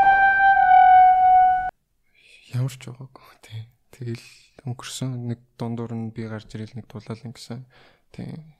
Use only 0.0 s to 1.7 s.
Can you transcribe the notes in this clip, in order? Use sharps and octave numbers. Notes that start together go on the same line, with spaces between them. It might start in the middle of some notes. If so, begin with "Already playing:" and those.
Already playing: G5
F#5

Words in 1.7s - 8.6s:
Ямар ч байгаагүй тий. Тэгэл өнгөрсөн нэг дундуур нь би гарч ирэл нэг тулаалan гэсэн. Тий.